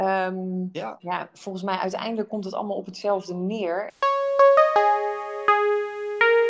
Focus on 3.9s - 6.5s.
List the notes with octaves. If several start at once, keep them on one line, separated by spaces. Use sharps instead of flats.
C#5
C#5
D#5
G#4
G#4
A#4